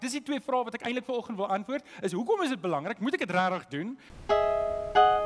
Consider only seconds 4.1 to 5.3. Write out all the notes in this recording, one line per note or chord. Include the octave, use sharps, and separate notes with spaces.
G#4 D#5 E5
G#4 D#5 F#5